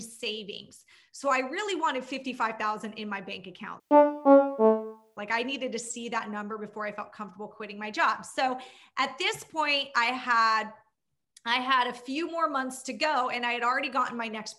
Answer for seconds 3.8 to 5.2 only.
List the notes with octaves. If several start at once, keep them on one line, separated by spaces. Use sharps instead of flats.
D4
C#4
A3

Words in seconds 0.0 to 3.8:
savings. So i really wanted 55000 in my bank account.